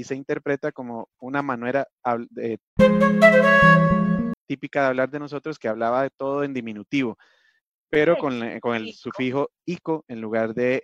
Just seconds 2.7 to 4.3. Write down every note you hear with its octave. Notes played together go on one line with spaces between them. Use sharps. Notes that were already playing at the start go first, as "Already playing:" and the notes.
F3 G#3 C5
C#5
E5
C5
C#5
E3 G3
F3 G#3
A#3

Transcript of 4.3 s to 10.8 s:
típica de hablar de nosotros que hablaba de todo en diminutivo, pero con, el sufijo ico en lugar de